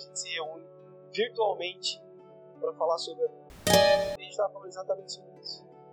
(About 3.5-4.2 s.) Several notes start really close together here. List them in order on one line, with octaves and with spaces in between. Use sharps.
D#5 G#5 D5